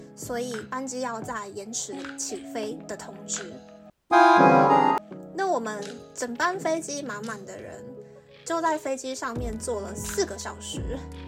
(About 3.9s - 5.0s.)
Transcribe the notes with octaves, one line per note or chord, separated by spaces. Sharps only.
E4 F4 F5 G5 G#5 D#6
D3 E3 G3 C4 C#4
D4 G#4 A#5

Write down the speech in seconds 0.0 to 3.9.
所以班机要在延迟起飞的通知。